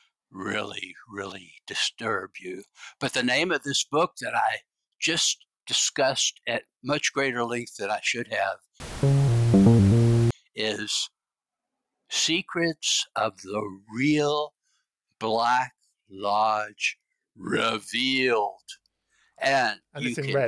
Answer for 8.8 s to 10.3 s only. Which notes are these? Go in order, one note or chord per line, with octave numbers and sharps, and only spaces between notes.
C#3
A#2
G2
A#2
G2
A#2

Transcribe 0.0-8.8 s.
really, really disturb you. But the name of this book that I just discussed at much greater length than I should have